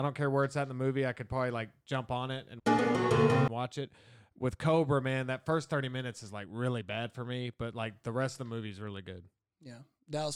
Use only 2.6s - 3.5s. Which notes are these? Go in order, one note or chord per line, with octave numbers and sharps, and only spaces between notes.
A#3 D4 G#4
B3
F#3
G2 D3 A#3
C#3 C4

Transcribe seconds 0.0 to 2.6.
don't care where it's at in the movie, I could probably like jump on it and